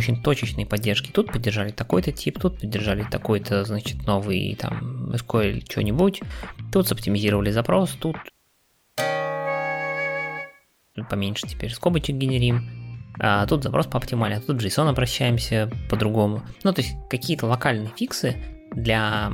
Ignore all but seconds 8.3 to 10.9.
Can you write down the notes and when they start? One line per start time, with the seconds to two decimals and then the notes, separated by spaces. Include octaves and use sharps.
8.98 D#3 C#4
9.45 C#5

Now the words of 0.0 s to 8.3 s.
очень точечные поддержки. Тут поддержали такой-то тип, тут поддержали такой-то, значит, новый там SQL что-нибудь. Тут соптимизировали запрос, тут